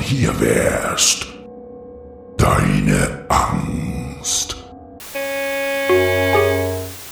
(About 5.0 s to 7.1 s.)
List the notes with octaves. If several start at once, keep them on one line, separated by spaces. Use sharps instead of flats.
C#4
F#2 F#4
G4 G#4 G#5